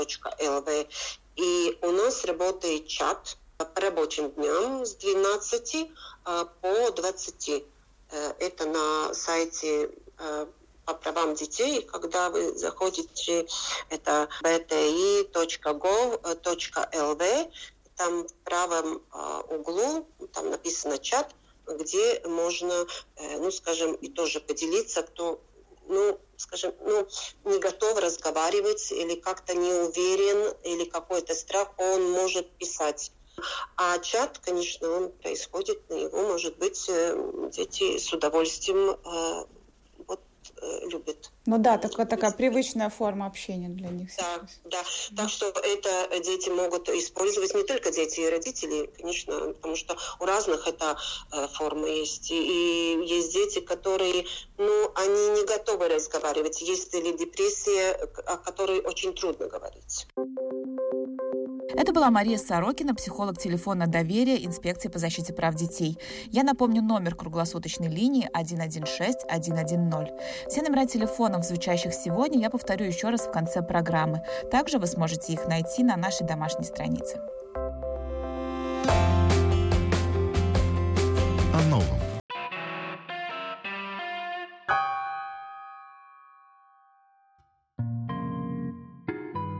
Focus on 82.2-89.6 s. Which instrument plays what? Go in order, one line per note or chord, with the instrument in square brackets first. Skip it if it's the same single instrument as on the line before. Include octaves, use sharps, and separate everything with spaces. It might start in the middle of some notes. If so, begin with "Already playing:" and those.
[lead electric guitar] F4 B4
E3 F#3
F4
A#4 E5
G3
F4
[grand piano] G5 C#6 D#6 F#6 G#6
[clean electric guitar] A#2
C2 F2 C#3 A#3 C6
D#4 F4 F#4 G#4
G2 D#3 B4 B5